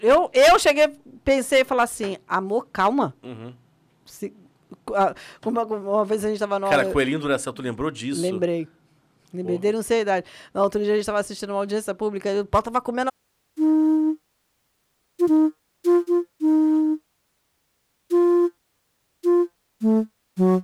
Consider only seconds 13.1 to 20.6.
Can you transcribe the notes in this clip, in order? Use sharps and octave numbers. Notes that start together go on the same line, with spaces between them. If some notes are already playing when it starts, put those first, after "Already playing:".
D#4
F4
D#4
F4
F4
D#4
F4
F4
A3
F#3